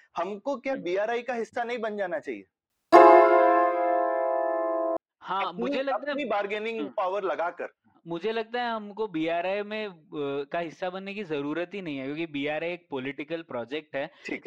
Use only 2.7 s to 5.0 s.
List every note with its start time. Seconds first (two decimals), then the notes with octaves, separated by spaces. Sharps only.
2.92 E4 F4 G#4 C5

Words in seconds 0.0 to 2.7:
हमको क्या हम्म। बीआरआई का हिस्सा नहीं बन जाना चाहिए?